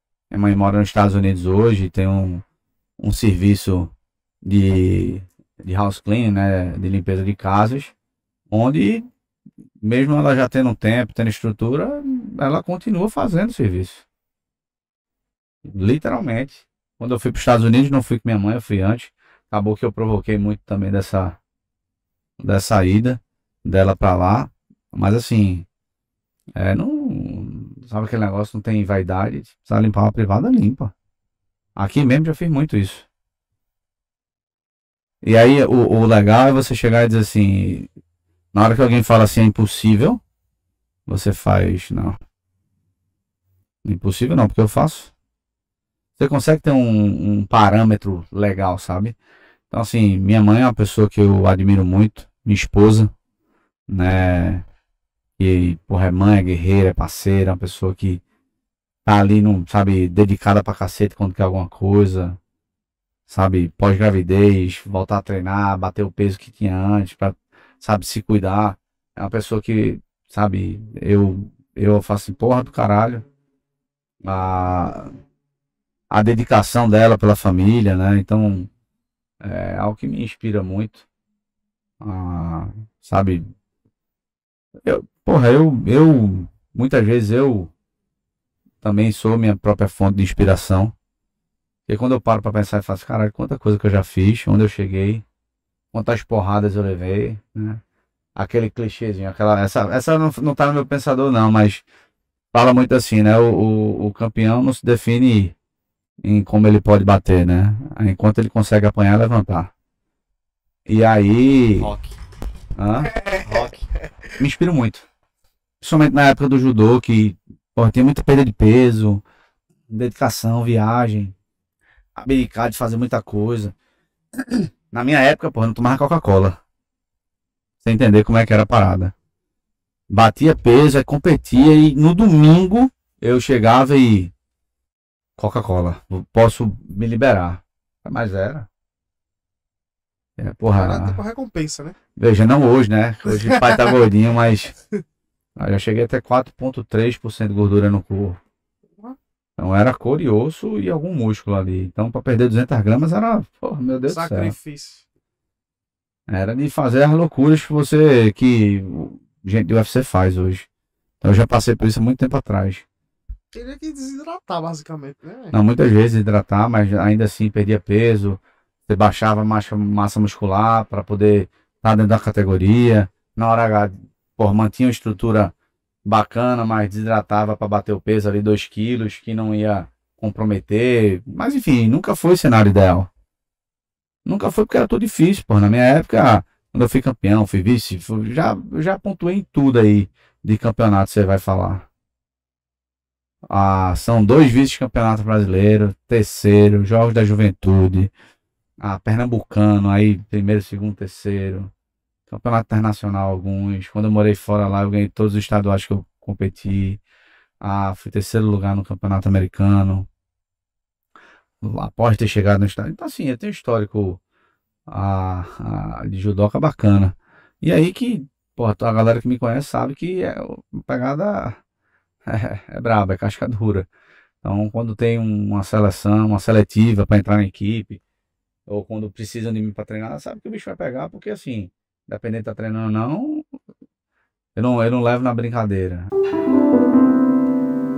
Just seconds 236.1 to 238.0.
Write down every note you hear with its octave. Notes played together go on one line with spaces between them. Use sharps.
G4
E4
C4
D4
B3
C4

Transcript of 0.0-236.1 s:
Minha mãe mora nos Estados Unidos hoje, tem um, um serviço de, de house cleaning, né, de limpeza de casas, onde mesmo ela já tendo tempo, tendo estrutura, ela continua fazendo serviço. Literalmente. Quando eu fui para os Estados Unidos, não fui com minha mãe, eu fui antes. Acabou que eu provoquei muito também dessa, dessa ida dela para lá. Mas assim, é, não. Sabe aquele negócio, não tem vaidade. Se precisar limpar uma privada, limpa. Aqui mesmo já fiz muito isso. E aí o, o legal é você chegar e dizer assim. Na hora que alguém fala assim é impossível, você faz. Não. Impossível não, porque eu faço. Você consegue ter um, um parâmetro legal, sabe? Então, assim, minha mãe é uma pessoa que eu admiro muito, minha esposa, né? E, porra, é mãe, é guerreira, é parceira, é uma pessoa que tá ali, não, sabe, dedicada pra cacete quando quer alguma coisa, sabe, pós-gravidez, voltar a treinar, bater o peso que tinha antes, pra, sabe, se cuidar. É uma pessoa que, sabe, eu, eu faço assim, porra do caralho. A, a dedicação dela pela família, né? Então, é algo que me inspira muito. Ah, sabe? Eu, porra, eu, eu, muitas vezes eu também sou minha própria fonte de inspiração. E quando eu paro pra pensar e faço, caralho, quanta coisa que eu já fiz, onde eu cheguei, quantas porradas eu levei, né? Aquele clichêzinho, aquela, essa, essa não, não tá no meu pensador não, mas fala muito assim, né? O, o, o campeão não se define em como ele pode bater, né? Enquanto ele consegue apanhar, levantar. E aí. Rock. Hã? Rock. Me inspiro muito. Principalmente na época do judô, que porra, tem muita perda de peso, dedicação, viagem, abdicar de fazer muita coisa. Na minha época, porra, não tomava Coca-Cola. Sem entender como é que era a parada. Batia peso, aí competia e no domingo eu chegava e Coca-Cola. Posso me liberar. Mas era. É, porra. Era tipo recompensa, né? Veja, não hoje, né? Hoje o pai tá gordinho, mas. Eu já cheguei até 4,3% de gordura no corpo. Então era cor e osso e algum músculo ali. Então para perder 200 gramas era. Porra, meu Deus do céu. Sacrifício. Era de fazer as loucuras que você. que gente do UFC faz hoje. Então eu já passei por isso há muito tempo atrás. Teria que desidratar, basicamente, né? Não, muitas vezes hidratar, mas ainda assim perdia peso. Você baixava massa, massa muscular para poder estar dentro da categoria. Na hora H, mantinha uma estrutura bacana, mas desidratava para bater o peso ali 2 quilos, que não ia comprometer. Mas enfim, nunca foi o cenário ideal. Nunca foi porque era tudo difícil, pô. Na minha época, quando eu fui campeão, fui vice, fui- já, já pontuei em tudo aí de campeonato, você vai falar. Ah, são dois vice-campeonatos brasileiros, terceiro, Jogos da Juventude, ah, Pernambucano, aí primeiro, segundo, terceiro, Campeonato Internacional alguns. Quando eu morei fora lá, eu ganhei todos os estaduais que eu competi. Ah, fui terceiro lugar no Campeonato Americano. Após ter chegado no estado. Então, assim, eu tenho um histórico ah, ah, de judoca bacana. E aí que, pô, a galera que me conhece sabe que é uma pegada é, braba, é casca dura. Então, quando tem uma seleção, uma seletiva para entrar na equipe, ou quando precisam de mim para treinar, sabe que o bicho vai pegar, porque assim, independente de tá treinando ou não, eu não, eu não levo na brincadeira.